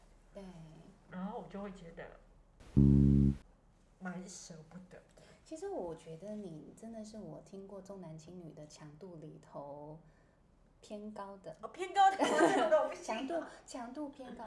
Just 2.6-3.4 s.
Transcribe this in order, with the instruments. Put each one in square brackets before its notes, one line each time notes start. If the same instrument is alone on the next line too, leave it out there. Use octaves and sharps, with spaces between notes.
[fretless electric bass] C#2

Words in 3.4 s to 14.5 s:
蛮舍不得。其实我觉得你真的是我听过重男轻女的强度里头偏高的哦，偏高的强度强度偏高。